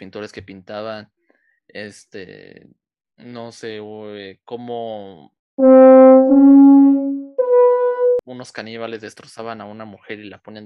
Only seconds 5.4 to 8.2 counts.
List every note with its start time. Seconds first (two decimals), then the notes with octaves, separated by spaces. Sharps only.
5.60 C4
6.29 C#4
7.40 B4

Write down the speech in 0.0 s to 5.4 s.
pintores que pintaban este, no sé, güey, cómo